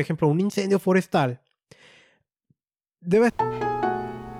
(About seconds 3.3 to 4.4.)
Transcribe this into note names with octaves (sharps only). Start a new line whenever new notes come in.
B2 A4 A5
G#4 G#5
A3 F#4 F#5